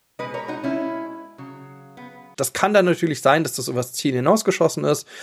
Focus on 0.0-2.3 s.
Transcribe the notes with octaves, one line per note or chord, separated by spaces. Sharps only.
B2 G#3 B4 D#5
A#4 C#5
D#4 F#4
C#4 E4
C#3 F#3
B3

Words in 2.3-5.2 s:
Das kann dann natürlich sein, dass das übers Ziel hinausgeschossen ist.